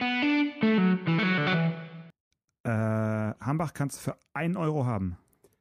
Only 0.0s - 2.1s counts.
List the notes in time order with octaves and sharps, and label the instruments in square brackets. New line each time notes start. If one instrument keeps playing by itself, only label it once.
[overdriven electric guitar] B3
D4
A3
F#3
E3
A3
F#3
D3
F#3
E3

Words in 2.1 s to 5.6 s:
Äh, Hambach kannst du für 1 Euro haben.